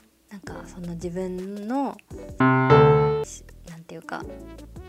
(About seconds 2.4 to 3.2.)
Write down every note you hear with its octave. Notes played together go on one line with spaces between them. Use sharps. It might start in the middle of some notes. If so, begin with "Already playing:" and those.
Already playing: C3
D2 A4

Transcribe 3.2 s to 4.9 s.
何て言うか、